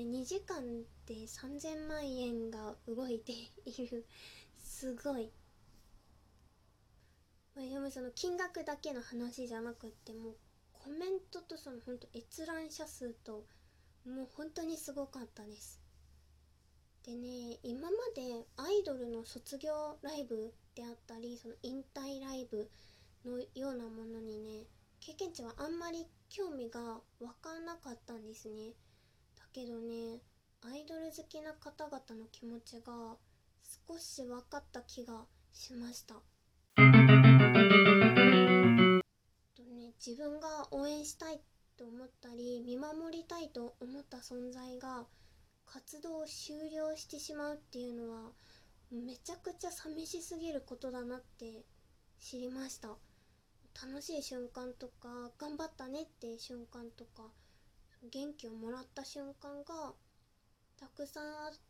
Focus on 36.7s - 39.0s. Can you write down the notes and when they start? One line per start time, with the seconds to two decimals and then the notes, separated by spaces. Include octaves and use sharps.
36.78 C3 G#3
36.93 C3 A3
37.09 C3 G#3
37.24 C3 A3
37.39 B2 G#3
37.55 G3 A3
37.70 G3 G#3
37.85 G3 G#3
38.01 B2 A3
38.17 G3 B3
38.27 C4
38.32 F#3 B3
38.47 F#3
38.63 A#2
38.78 F#3